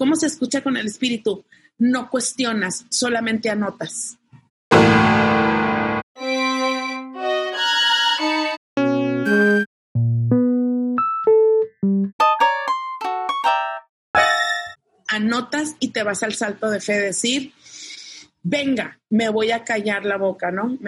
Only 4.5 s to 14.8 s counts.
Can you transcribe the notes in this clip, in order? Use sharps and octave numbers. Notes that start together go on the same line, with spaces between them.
G1 D2 A2 E3 A#3
C4 B6 D7
F#4 D#5
A#5 F6 F#6 G#6
D#4 A5 B5 C#7
B2 C#4
G#3 G6
A#2
B3
E6
A4
G3
D#5 A5
C#5 D5 A#5
C6
F#4 A4
C#6
D5 E5 G5 A#5
D#5 F5 F#5 G#5 E6 A6 A#6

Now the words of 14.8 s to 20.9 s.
Anotas y te vas al salto de fe decir, venga, me voy a callar la boca, ¿no?